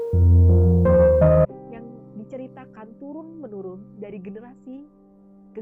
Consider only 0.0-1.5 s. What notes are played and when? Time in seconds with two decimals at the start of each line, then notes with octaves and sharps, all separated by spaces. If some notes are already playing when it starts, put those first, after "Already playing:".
Already playing: A#4
0.13 F2
0.49 F3
0.85 D#2 C5
1.21 D#3 D#5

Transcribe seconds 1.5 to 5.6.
yang diceritakan turun-menurun dari generasi ke